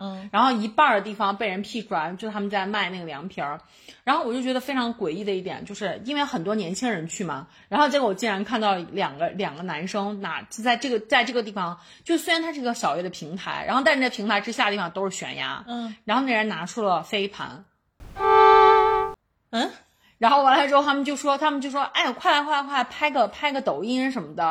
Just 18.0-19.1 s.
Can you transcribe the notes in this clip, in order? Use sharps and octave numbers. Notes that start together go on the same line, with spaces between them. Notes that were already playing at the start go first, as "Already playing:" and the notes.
G4 A4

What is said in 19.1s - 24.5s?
嗯。然后完了之后，他们就说，他们就说，哎，快来快来快来，拍个拍个抖音什么的。